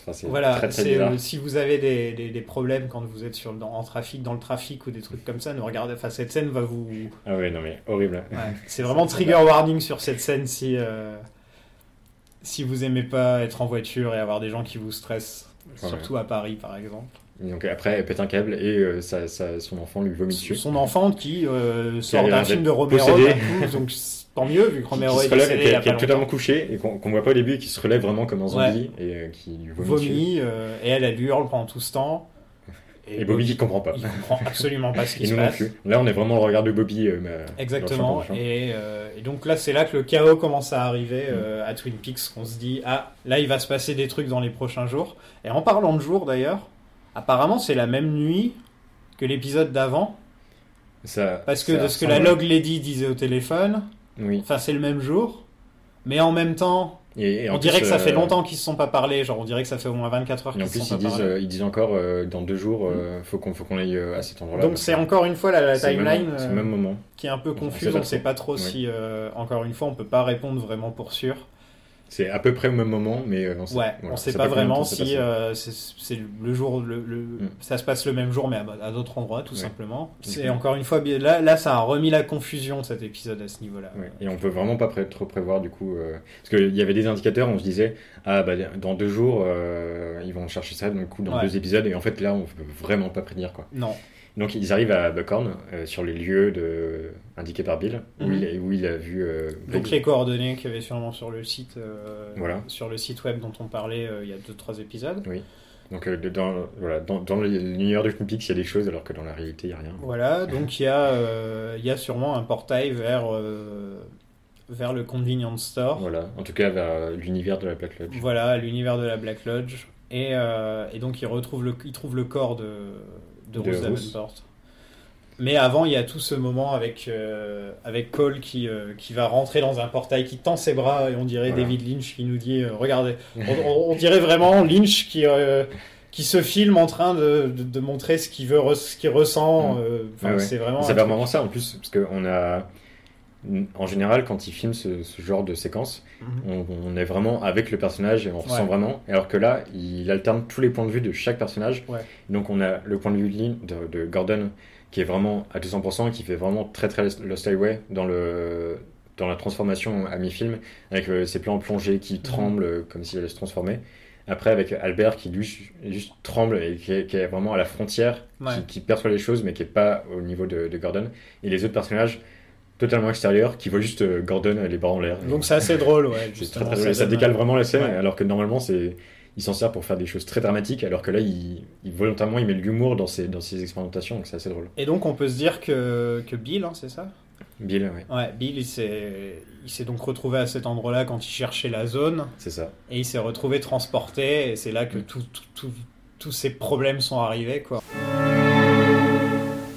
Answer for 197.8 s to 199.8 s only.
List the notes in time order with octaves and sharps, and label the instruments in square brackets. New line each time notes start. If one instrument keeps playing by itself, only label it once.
[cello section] A2 D3 C#4 A4